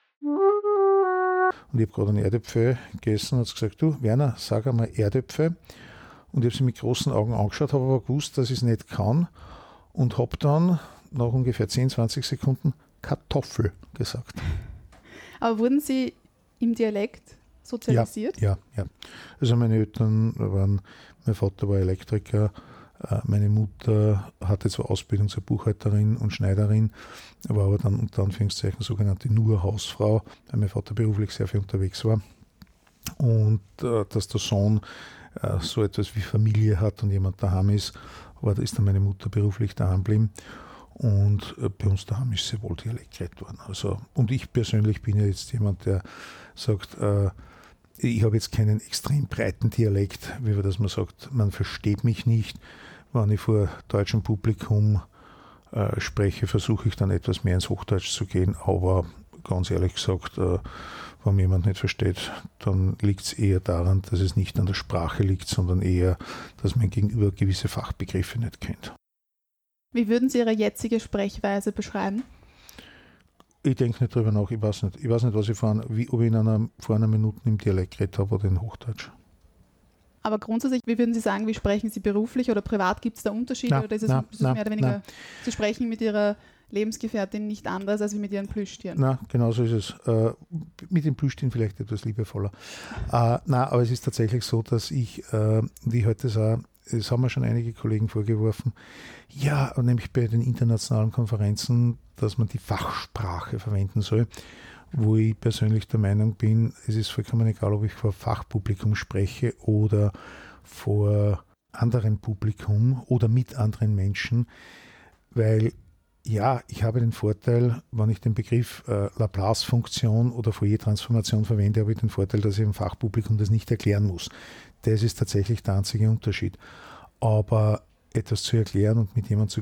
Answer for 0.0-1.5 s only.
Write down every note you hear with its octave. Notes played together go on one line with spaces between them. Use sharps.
D4
G4
G#4
G#4
G4
F#4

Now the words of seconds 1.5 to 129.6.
und ich habe gerade einen Erdäpfel gegessen, hat sie gesagt, du Werner, sag einmal Erdäpfel. Und ich habe sie mit großen Augen angeschaut, habe aber gewusst, dass ich es nicht kann und habe dann nach ungefähr 10, 20 Sekunden Kartoffel gesagt. Aber wurden Sie im Dialekt sozialisiert? Ja, ja. Also meine Eltern waren, mein Vater war Elektriker, äh, meine Mutter hatte zwar Ausbildung zur Buchhalterin und Schneiderin, war aber dann unter Anführungszeichen sogenannte nur Hausfrau, weil mein Vater beruflich sehr viel unterwegs war. Und äh, dass der Sohn äh, so etwas wie Familie hat und jemand daheim ist, da ist dann meine Mutter beruflich daheim geblieben. Und bei uns daheim ist sehr wohl Dialekt geredet worden. Also, und ich persönlich bin ja jetzt jemand, der sagt, ich habe jetzt keinen extrem breiten Dialekt, wie man das mal sagt. Man versteht mich nicht. Wenn ich vor deutschem Publikum äh, spreche, versuche ich dann etwas mehr ins Hochdeutsch zu gehen. Aber ganz ehrlich gesagt, äh, wenn jemand nicht versteht, dann liegt es eher daran, dass es nicht an der Sprache liegt, sondern eher, dass mein Gegenüber gewisse Fachbegriffe nicht kennt. Wie würden Sie Ihre jetzige Sprechweise beschreiben? Ich denke nicht drüber nach, ich weiß nicht. Ich weiß nicht, was ich vor, wie, ob ich in einer, vor einer Minute im Dialekt geredet habe oder in Hochdeutsch. Aber grundsätzlich, wie würden Sie sagen, wie sprechen Sie beruflich oder privat? Gibt es da Unterschiede na, oder ist es, na, ist es na, mehr oder weniger, Sie sprechen mit Ihrer Lebensgefährtin nicht anders als mit Ihren Plüschtieren? Na, genau so ist es. Äh, mit den Plüschtieren vielleicht etwas liebevoller. Äh, na, aber es ist tatsächlich so, dass ich, äh, wie heute sah, es haben mir schon einige Kollegen vorgeworfen, ja, nämlich bei den internationalen Konferenzen, dass man die Fachsprache verwenden soll, wo ich persönlich der Meinung bin, es ist vollkommen egal, ob ich vor Fachpublikum spreche oder vor anderen Publikum oder mit anderen Menschen, weil ja, ich habe den Vorteil, wenn ich den Begriff äh, Laplace-Funktion oder Fourier-Transformation verwende, habe ich den Vorteil, dass ich im Fachpublikum das nicht erklären muss. Das ist tatsächlich der einzige Unterschied. Aber etwas zu erklären und mit jemandem zu